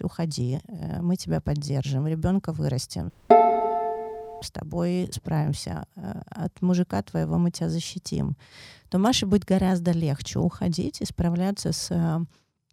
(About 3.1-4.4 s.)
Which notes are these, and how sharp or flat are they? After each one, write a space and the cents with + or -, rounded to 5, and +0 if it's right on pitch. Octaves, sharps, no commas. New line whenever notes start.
A4 -5 F5 +0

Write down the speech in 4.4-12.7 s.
с тобой справимся, э, от мужика твоего мы тебя защитим, то Маше будет гораздо легче уходить и справляться с э,